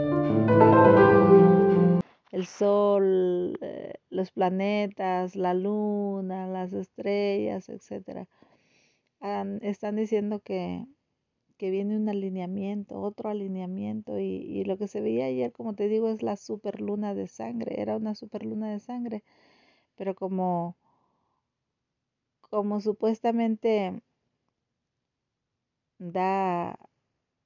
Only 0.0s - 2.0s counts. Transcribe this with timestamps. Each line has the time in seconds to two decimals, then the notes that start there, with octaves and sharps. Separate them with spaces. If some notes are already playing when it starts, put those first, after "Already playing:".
Already playing: D3 D5
0.12 F4
0.30 A2
0.48 E3 B4
0.60 A4
0.66 E3
0.72 C5
0.84 G3 B4
0.97 G4
1.03 G3
1.09 G4
1.21 F3
1.39 F3
1.58 A4
1.76 F3